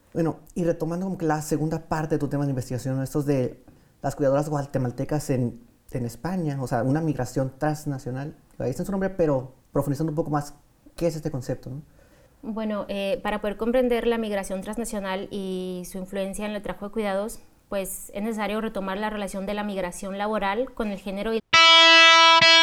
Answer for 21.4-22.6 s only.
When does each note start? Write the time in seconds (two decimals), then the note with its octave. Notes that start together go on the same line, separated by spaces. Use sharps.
21.54 E4
22.42 E4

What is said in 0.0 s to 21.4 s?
Bueno, y retomando como que la segunda parte de tu tema de investigación, estos de las cuidadoras guatemaltecas en, en España, o sea, una migración transnacional, ahí está su nombre, pero profundizando un poco más, ¿qué es este concepto? Bueno, eh, para poder comprender la migración transnacional y su influencia en el trabajo de cuidados, pues es necesario retomar la relación de la migración laboral con el género y